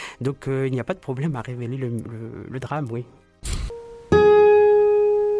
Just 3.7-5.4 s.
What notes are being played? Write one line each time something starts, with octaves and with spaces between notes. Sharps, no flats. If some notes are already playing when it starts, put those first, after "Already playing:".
Already playing: A#4
G#4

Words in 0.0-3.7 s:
Donc euh, il n'y a pas de problème à révéler le, le- le drame, oui.